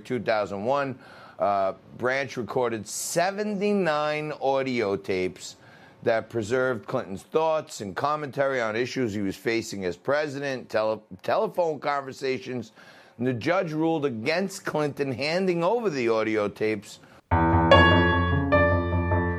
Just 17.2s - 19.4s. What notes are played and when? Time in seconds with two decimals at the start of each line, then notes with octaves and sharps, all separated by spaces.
17.31 E2
17.52 E2
17.71 F2 C#5
17.91 F2
18.12 F2
18.32 C#3
18.52 F2 D5
18.72 F2
18.92 F2
19.11 F2